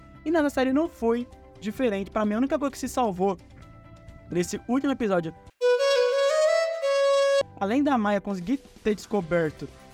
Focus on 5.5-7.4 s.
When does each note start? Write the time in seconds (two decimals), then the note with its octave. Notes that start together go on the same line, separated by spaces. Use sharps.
5.61 B4
5.78 C#5
5.96 B4
6.13 C#5
6.30 D#5
6.48 E5
6.82 C#5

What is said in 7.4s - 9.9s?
além da Maia conseguir ter descoberto